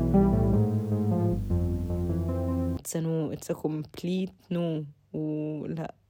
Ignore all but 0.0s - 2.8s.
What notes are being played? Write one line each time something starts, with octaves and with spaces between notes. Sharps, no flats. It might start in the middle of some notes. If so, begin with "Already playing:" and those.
Already playing: B1 E3
G3
A2
G#2
G#2
G#2
F3
G1
F2
G1
F2
E3
C4
C4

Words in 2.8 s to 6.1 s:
it's a no it's a complete no. ولا